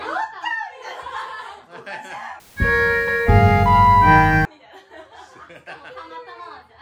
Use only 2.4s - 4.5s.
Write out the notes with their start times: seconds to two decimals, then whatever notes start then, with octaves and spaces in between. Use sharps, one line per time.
2.60 E3 F3 A#4 C#5
3.28 F#1 G#2 G#4 F5
3.66 B5
4.03 D#3 G5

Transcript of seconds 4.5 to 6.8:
みたいなたまたま。